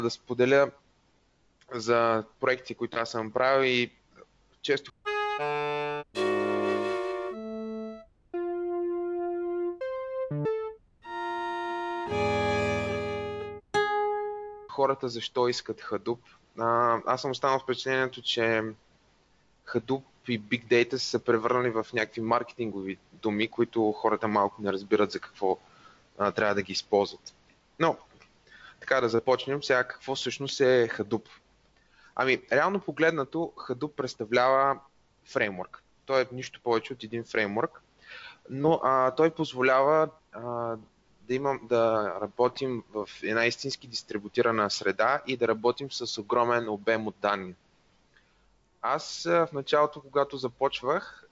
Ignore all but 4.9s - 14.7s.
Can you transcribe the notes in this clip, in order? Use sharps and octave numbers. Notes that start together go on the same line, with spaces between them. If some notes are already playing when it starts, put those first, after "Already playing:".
G#4
D3
G#2 F4 F#4 A#4 D5
A3 E5
F4
C5
D3
A4
F4 A#5
E2 G#2 G#4 D5 G#5
G#4
G#4